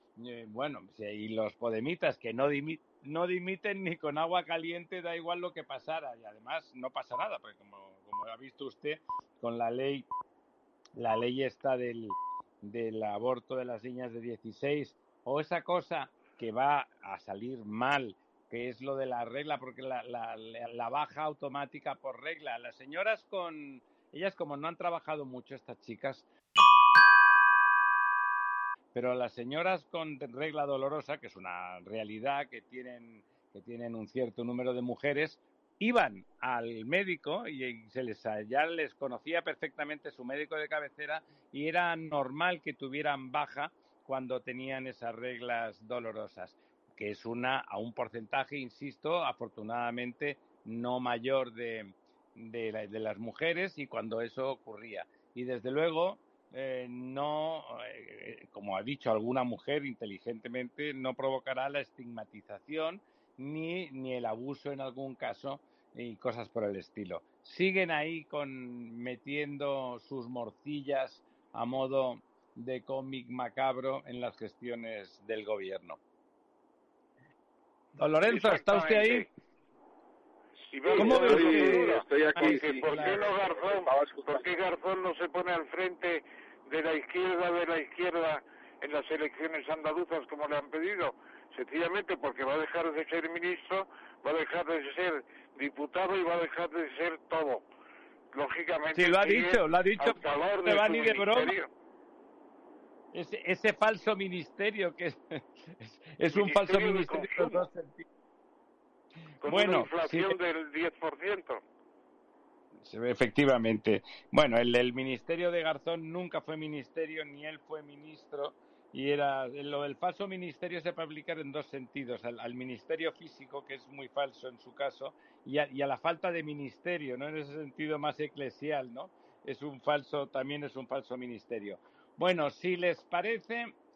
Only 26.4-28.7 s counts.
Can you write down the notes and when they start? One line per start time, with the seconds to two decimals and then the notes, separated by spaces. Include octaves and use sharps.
26.56 B5 C#6 D6 D#7 F#7
26.95 G6 G#6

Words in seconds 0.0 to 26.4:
eh, bueno, y los podemitas que no, no dimiten ni con agua caliente, da igual lo que pasara. Y además no pasa nada, porque como, como ha visto usted, con la ley, la ley esta del, del aborto de las niñas de 16, o esa cosa que va a salir mal, que es lo de la regla, porque la, la, la baja automática por regla. Las señoras con, ellas como no han trabajado mucho, estas chicas,